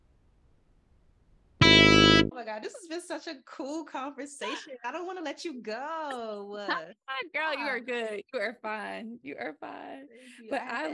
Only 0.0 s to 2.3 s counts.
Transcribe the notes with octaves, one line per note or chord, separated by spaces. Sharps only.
G#1 E4